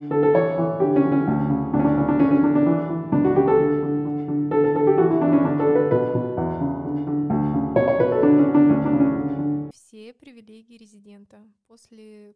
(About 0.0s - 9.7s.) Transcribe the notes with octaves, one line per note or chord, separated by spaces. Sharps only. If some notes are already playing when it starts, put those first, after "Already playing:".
Already playing: D3
D3 A4
A4
E3 C#5
E3
D3 G4
C#4
D3
C#4
D2
C#3
D2 D4
C#4
D4
C#3 C#4
D4
D3 C#4
C#4
D3 D4
D4
E3
E3
C#2 D4
F#4
C#3 G4
A4
D3
D3
D3
D3
D3 A4
A4
D3 A4
G4
E3 F#4
E4
E3 D4
C#4
D3 D4
A4
D3
B4
B2 B4
B2
E2
C#3
D3
D3
D2
C#3
B2 C#5
C#5
B2 B4
A4
D3 D4
C#4
D3
D4
D2 C#4
D4
C#3
C#4
D3
D3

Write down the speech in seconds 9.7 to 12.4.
все привилегии резидента после,